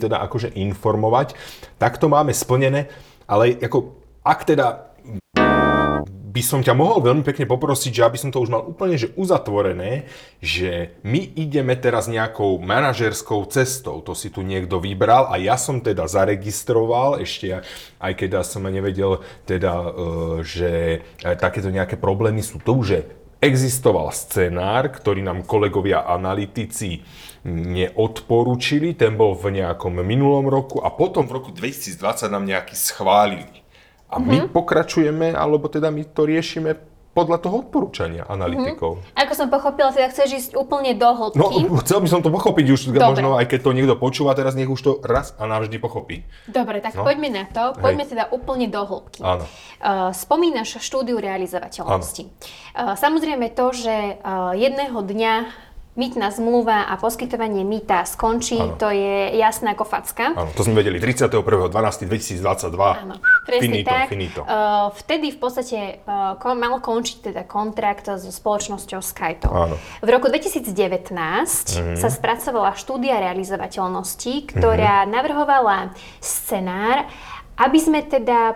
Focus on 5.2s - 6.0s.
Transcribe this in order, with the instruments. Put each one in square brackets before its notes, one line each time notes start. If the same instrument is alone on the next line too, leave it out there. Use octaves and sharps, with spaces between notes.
[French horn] D2 [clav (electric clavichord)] G#3 B3 F#4 [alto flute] D#4 [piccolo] D6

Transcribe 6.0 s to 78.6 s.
by som ťa mohol veľmi pekne poprosiť, že aby som to už mal úplne že uzatvorené, že my ideme teraz nejakou manažerskou cestou, to si tu niekto vybral a ja som teda zaregistroval, ešte aj keď som nevedel teda, e, že takéto nejaké problémy sú. Tu, že existoval scenár, ktorý nám kolegovia analytici neodporúčili, ten bol v nejakom minulom roku a potom v roku 2020 nám nejaký schválili. A my Mhm. pokračujeme, alebo teda my to riešime podľa toho odporúčania analytikov. Ako som pochopila, teda chceš ísť úplne do No, hĺbky. chcel by som to pochopiť už, Dobre. možno aj keď to niekto počúva, teraz nech už to raz a navždy pochopí. Dobre, tak No. poďme na to. Poďme teda úplne do hĺbky. Áno. Uh, spomínaš štúdiu realizovateľnosti. Uh, samozrejme to, že uh, jedného dňa mýtna zmluva a poskytovanie mýta skončí, Áno. to je jasné ako facka. Áno, to sme vedeli 31.12.2022. Áno, presne finito, tak. finito. Uh, vtedy v podstate uh, kon, mal končiť teda kontrakt so spoločnosťou. Áno. V roku 2019 sa spracovala štúdia realizovateľnosti, ktorá navrhovala scenár, aby sme teda